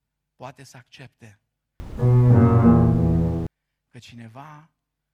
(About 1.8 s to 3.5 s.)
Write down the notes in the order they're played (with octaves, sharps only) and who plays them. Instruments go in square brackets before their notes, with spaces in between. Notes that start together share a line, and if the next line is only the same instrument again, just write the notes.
[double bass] B2
[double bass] F#2 [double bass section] A#2
[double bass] E2
E2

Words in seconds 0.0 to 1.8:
poate să accepte